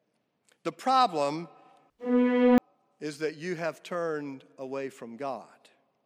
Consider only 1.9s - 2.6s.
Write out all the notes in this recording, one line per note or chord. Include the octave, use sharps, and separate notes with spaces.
B3